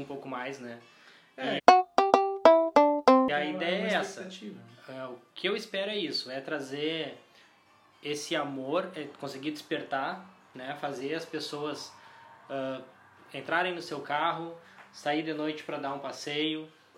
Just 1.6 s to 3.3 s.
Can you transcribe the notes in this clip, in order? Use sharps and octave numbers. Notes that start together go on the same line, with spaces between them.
F#4
G4
G4
E4
D4
C4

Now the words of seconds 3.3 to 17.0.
e a ideia é essa. É, o que eu espero é isso, é trazer esse amor, é conseguir despertar, né, fazer as pessoas uh, entrarem no seu carro, sair de noite para dar um passeio